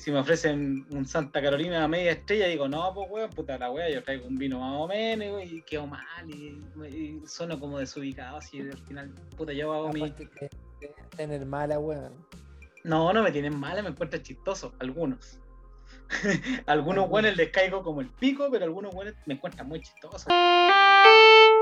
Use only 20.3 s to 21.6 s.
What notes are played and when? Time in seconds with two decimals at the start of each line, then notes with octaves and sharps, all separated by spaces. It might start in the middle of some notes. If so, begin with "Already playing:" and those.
Already playing: F4
20.69 G4
21.04 A4